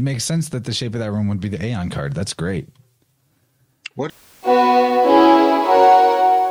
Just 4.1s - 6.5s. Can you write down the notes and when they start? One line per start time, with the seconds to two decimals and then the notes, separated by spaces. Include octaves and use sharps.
4.45 B3 F#4 B4
5.05 C#4 E4 G#4
5.65 F#4 A#4 C#5 F#5